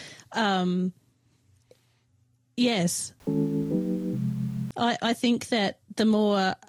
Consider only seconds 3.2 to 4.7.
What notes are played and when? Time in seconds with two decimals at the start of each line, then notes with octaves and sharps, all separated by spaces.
3.27 D#3 G#3 C#4 F4 A4
3.71 F#3 A#3 D#4 G4 B4
4.13 C3 F3 G#3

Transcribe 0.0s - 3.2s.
Um, yes,